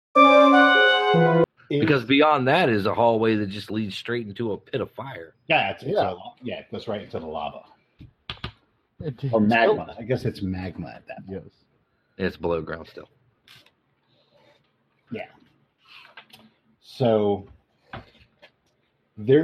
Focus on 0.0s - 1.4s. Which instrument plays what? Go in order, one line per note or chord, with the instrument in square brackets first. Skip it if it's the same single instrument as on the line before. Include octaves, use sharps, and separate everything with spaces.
[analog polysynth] C#4 C5 D5 [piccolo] D6
[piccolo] F#5
[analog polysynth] G#4 C5
E3 F4 B4